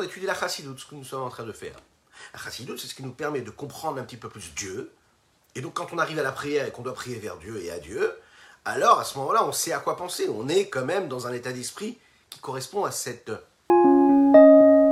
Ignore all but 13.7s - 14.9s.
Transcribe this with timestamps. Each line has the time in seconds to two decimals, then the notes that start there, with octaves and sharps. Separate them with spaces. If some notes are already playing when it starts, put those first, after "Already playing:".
Already playing: F4 G#5
13.84 C#4
14.09 C#4
14.34 C#4 D#5
14.61 C#4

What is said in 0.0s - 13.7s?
On étudie la chassidoute, ce que nous sommes en train de faire. La chassidoute, c'est ce qui nous permet de comprendre un petit peu plus Dieu. Et donc, quand on arrive à la prière et qu'on doit prier vers Dieu et à Dieu, alors à ce moment-là, on sait à quoi penser. On est quand même dans un état d'esprit qui correspond à cette